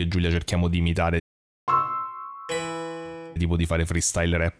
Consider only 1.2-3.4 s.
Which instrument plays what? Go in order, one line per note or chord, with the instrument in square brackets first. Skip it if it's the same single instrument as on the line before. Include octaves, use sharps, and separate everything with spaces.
[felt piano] C6 C#6 E6
[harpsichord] E3 B5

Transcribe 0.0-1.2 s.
io e Giulia cerchiamo di imitare